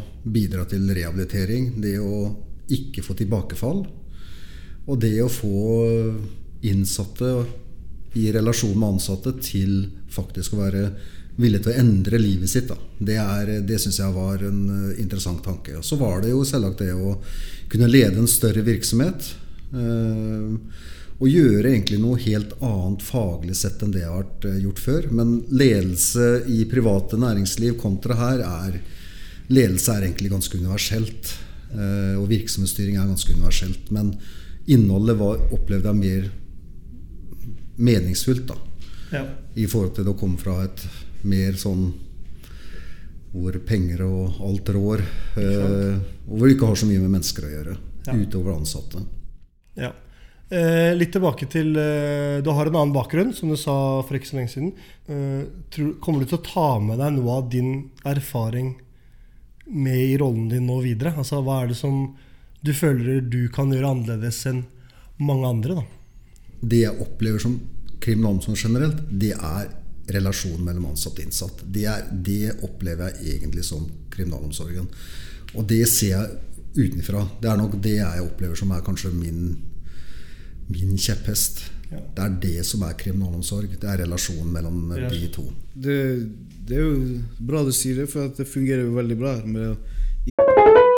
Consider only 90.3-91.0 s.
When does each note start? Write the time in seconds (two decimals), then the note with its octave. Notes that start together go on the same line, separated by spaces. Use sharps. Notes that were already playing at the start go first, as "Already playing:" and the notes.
90.39 C#5
90.48 C5
90.57 G#4
90.66 A4
90.75 B4